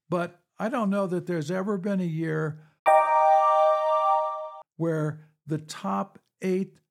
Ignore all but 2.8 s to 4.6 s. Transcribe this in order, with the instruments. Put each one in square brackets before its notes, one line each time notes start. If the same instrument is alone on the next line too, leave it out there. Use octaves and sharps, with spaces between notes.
[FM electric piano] D#5 G5 A#5 D6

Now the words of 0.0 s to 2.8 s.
but I don't know that there's ever been a year